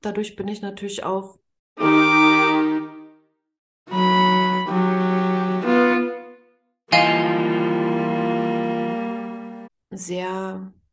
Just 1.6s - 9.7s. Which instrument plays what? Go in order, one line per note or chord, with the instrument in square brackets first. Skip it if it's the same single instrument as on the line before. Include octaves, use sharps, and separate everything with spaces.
[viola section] D#3 D#4 G4 [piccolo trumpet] D6
[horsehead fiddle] F#3 B5
F#3 G4
B3 F4
[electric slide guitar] E3 F3 F4 [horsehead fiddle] G3 A#3 [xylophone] D#5 F5 G#5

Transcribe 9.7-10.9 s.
sehr,